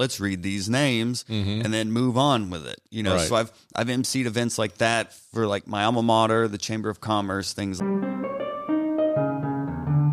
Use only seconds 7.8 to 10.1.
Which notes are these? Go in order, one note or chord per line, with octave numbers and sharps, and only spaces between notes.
G3
C4
C#5
D5
D#4
D#5
C#3
C#3
E2
D3